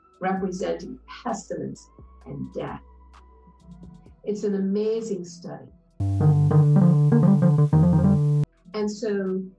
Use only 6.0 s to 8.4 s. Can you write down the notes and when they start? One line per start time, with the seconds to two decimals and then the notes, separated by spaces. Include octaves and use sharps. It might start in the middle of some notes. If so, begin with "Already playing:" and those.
Already playing: G2
6.20 D3 D#3
6.51 D3 D#3
6.76 G3
6.81 D3 F3
7.12 D3 A#3
7.23 F3
7.28 G3
7.42 D3 F3
7.58 D3
7.73 F2 D#3
7.83 F3
7.93 D#3
7.98 F3
8.03 D3 G3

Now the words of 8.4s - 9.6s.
And so